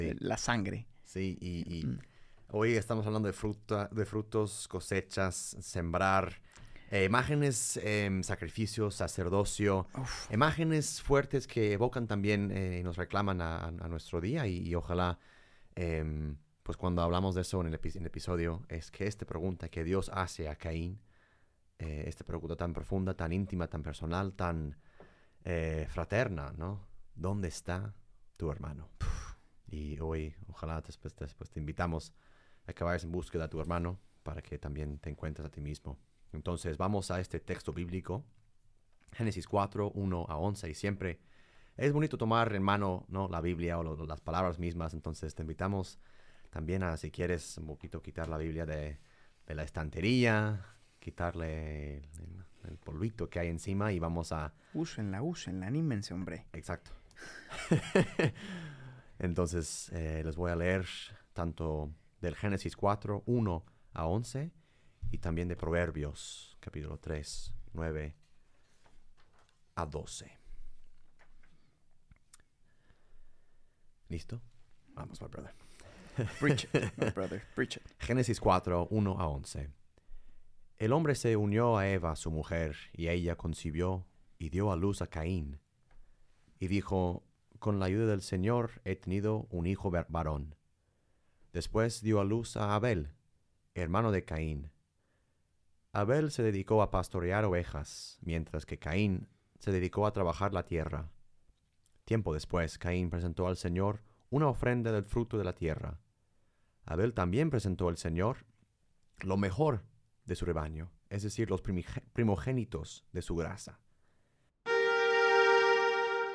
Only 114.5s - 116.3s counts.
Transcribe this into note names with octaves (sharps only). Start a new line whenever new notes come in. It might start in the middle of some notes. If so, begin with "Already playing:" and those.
G4 A#4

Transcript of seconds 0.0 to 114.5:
Eh, La sangre. Sí, y, y Mm. hoy estamos hablando de, fruta, de frutos, cosechas, sembrar, eh, imágenes, em, sacrificios, sacerdocio, Uf. imágenes fuertes que evocan también eh, y nos reclaman a, nuestro día y, y ojalá, em, pues cuando hablamos de eso en el, epi- en el episodio, es que esta pregunta que Dios hace a Caín, eh, esta pregunta tan profunda, tan íntima, tan personal, tan eh, fraterna, ¿no? ¿Dónde está tu hermano? Y hoy, ojalá después, después te invitamos a que vayas en búsqueda de tu hermano para que también te encuentres a ti mismo. Entonces vamos a este texto bíblico, Génesis 4, 1 a 11, y siempre es bonito tomar en mano ¿no? la Biblia o las palabras mismas, entonces te invitamos también a, si quieres, un poquito quitar la Biblia de la estantería, quitarle el, el- polvito que hay encima y vamos a, Úsenla, úsenla, anímense, hombre. Exacto. Entonces, eh, les voy a leer tanto del Génesis 4, 1 a 11, y también de Proverbios, capítulo 3, 9 a 12. ¿Listo? Vamos, my brother. Preach it, my brother, preach it. Génesis 4, 1 a 11. El hombre se unió a Eva, su mujer, y ella concibió y dio a luz a Caín. Y dijo, con la ayuda del Señor he tenido un hijo var- varón. Después dio a luz a Abel, hermano de Caín. Abel se dedicó a pastorear ovejas, mientras que Caín se dedicó a trabajar la tierra. Tiempo después, Caín presentó al Señor una ofrenda del fruto de la tierra. Abel también presentó al Señor lo mejor de su rebaño, es decir, los primogénitos de su grasa.